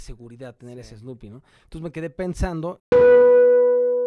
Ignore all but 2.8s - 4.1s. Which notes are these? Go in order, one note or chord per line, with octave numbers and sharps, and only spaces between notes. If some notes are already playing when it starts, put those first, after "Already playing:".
B4